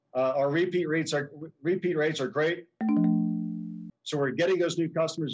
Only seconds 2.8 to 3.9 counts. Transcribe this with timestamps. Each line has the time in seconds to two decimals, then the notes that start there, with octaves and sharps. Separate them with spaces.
2.81 A3
2.89 D4
2.97 F3
3.05 A3